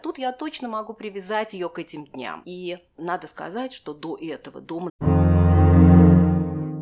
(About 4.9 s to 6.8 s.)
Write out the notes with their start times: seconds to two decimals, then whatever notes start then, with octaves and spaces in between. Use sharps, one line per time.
5.01 F2 D#3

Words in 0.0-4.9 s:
тут я точно могу привязать ее к этим дням. И надо сказать, что до этого дома